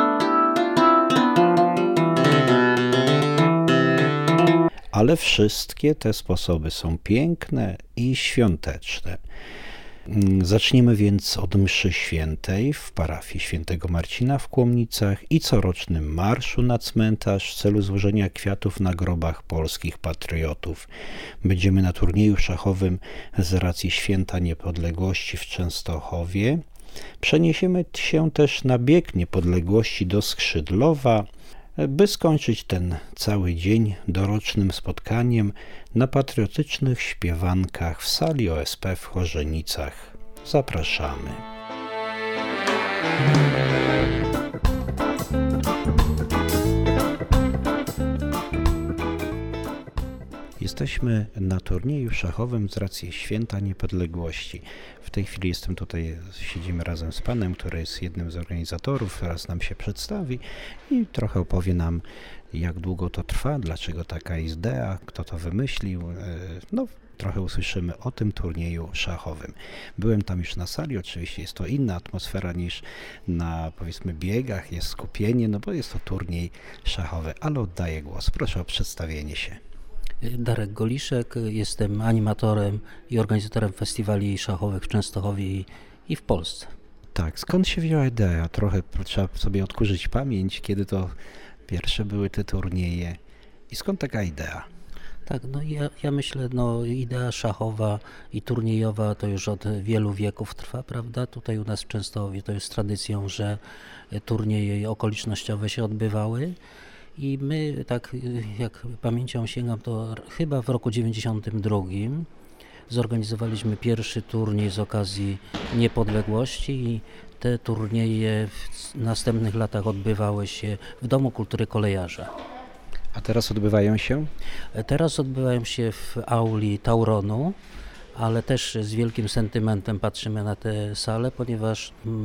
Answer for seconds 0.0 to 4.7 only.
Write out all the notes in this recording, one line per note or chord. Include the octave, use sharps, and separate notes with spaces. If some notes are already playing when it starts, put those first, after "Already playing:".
Already playing: A3 B3 D4
E4 G4
D4 F4
C4 E4
C4
B3 D4
F3
F3
G3
E3
C3
D3
C3
B2
B2
C3
D3
D3
E3
C3
D3
E3
F3
E3